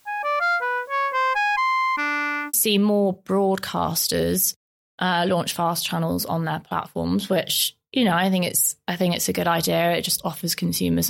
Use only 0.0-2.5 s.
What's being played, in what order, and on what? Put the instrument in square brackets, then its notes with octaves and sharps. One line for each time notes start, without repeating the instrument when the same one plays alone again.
[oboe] G#5
D5
F5
B4
C#5
C5
G#5
C6
D4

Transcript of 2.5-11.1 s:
see more broadcasters uh, launch fast channels on their platforms, which you know I think it's I think it's a good idea. It just offers consumers